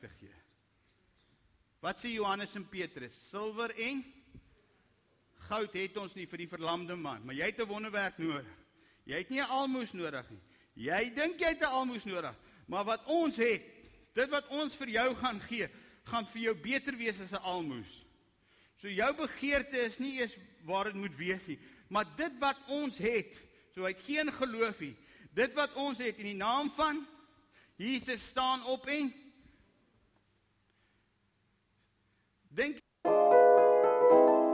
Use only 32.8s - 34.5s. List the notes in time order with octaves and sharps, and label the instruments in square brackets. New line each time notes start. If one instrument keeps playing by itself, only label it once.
[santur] G#3 D4 F4 C5
B4
G#4
A4
B4
G#3 C4 E4 C5
A5